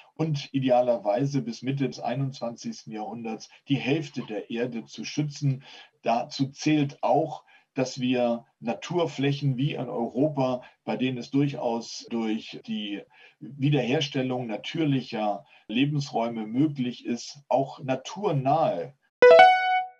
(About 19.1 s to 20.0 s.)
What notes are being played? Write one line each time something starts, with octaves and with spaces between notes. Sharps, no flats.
B4
E5
F#5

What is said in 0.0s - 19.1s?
und idealerweise bis Mitte des 21. Jahrhunderts die Hälfte der Erde zu schützen. Dazu zählt auch dass wir Naturflächen wie in Europa, bei denen es durchaus durch die Wiederherstellung natürlicher Lebensräume möglich ist, auch naturnahe